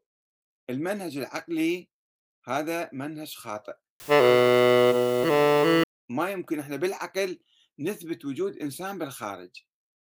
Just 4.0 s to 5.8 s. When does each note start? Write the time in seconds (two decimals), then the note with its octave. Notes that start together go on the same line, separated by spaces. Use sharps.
4.10 D3
4.21 B2
4.93 B2
5.24 E3
5.29 D3
5.64 E3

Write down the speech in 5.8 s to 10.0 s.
ما يمكن إحنا بالعقل نثبت وجود إنسان بالخارج.